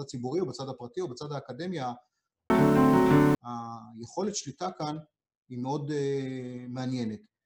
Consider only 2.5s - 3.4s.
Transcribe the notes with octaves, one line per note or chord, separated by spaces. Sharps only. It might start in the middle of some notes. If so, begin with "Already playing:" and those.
Already playing: F#3 A3 C4 A4
D3
C4
F#3
D3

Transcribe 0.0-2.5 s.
הציבורי או בצד הפרטי או בצד האקדמיה,